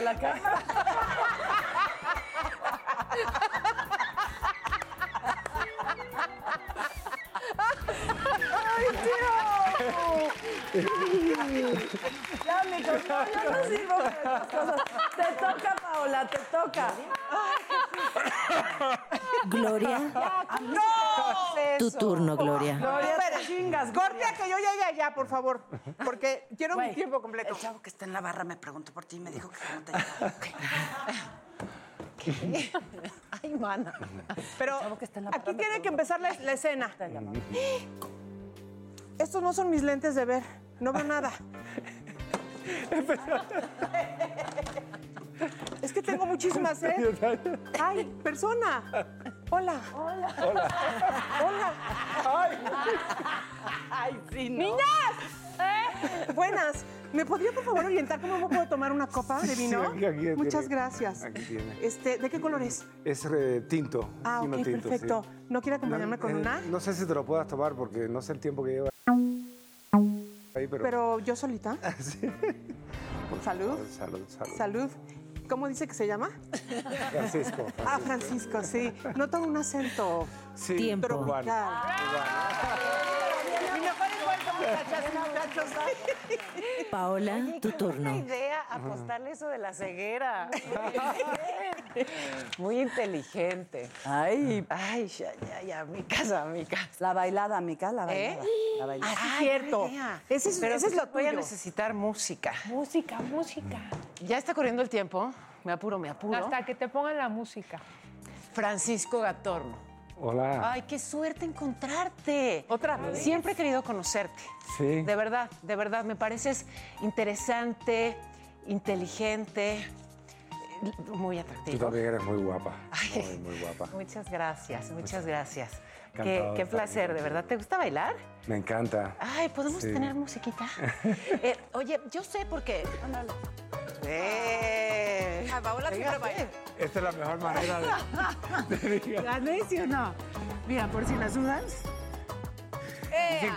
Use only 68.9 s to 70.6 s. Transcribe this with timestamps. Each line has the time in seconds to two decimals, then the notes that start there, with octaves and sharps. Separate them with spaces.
69.07 B3
69.93 G#3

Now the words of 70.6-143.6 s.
ahí, pero. Pero yo solita. Sí. Salud. Salud, salud. Salud. ¿Cómo dice que se llama? Francisco. Ah, Francisco, sí. Noto un acento Sí, Tiempo. tropical. Mi mejor esfuerzo, muchachas y muchachos. Paola, tu Una turno. idea apostarle eso de la ceguera. Muy inteligente. Ay, Ay, ya, ya, ya, mi casa, mi casa. la bailada, mica, la bailada. La bailada. Ah, sí, cierto. Ese es, Pero ese es lo voy a tuyo. necesitar música. Música, música. Ya está corriendo el tiempo. Me apuro, me apuro. Hasta que te pongan la música. Francisco Gatorno. Hola. Ay, qué suerte encontrarte. Otra vez. Siempre he querido conocerte. Sí. De verdad, de verdad, me pareces interesante, inteligente, muy Tú atractivo. también eres muy guapa. Ay. Muy, muy guapa. Muchas gracias, muchas gracias. Qué, qué placer, de verdad. ¿Te gusta bailar? Me encanta. Ay, ¿podemos Sí. tener musiquita? Eh, oye, yo sé por qué. Ándale. Eh. Ah, Paola siempre baila. Esta es la mejor manera de. de. ¿Gané, sí o no? Mira, por si las dudas. Dicen